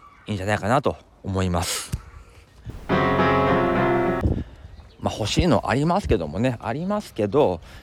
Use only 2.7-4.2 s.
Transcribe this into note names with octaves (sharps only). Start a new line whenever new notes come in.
F#2 C#3 F#3 C4
F#2 C#3 F#3 C4
C2 C3 F#3 C4 F4
C2 C3 F#3 C4 F4
C3 F#3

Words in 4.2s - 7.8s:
まあ、欲しいのありますけどもね。ありますけど